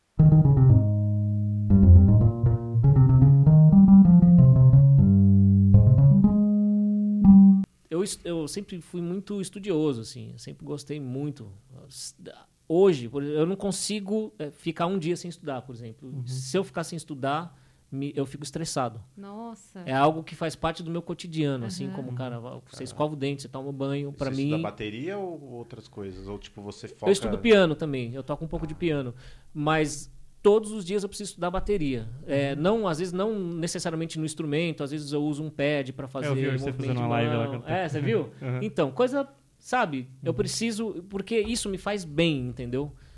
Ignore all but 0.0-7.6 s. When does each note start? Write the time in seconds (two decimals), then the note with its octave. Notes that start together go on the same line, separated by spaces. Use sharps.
0.19 D#3
0.32 D#3
0.45 C#3
0.57 C3
0.69 G#2
1.70 G2
1.83 F2
1.95 G2
2.08 G#2
2.21 A#2
2.46 A#2
2.84 C#3
2.96 C3
3.09 C3
3.22 C#3
3.46 D#3
3.72 G3
3.88 G3
4.05 F3
4.22 F3
4.38 C3
4.56 C3
4.73 C#3
4.98 G2
5.74 G#2
5.87 C3
5.98 C#3
6.11 G3
6.24 G#3
7.25 G3